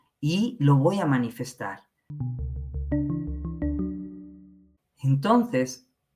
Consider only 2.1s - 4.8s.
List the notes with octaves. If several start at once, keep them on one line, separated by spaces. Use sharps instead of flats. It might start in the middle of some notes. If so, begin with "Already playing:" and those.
Already playing: D3
B2
C#2
C#2
C#2
C#3 D4
E3
C#2
E3
D2 D4
F#3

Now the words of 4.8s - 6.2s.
Entonces,